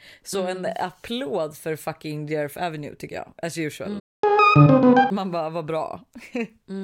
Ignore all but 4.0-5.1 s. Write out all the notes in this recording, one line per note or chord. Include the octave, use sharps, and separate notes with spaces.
G#4
D#6
D3
C4
B3
G5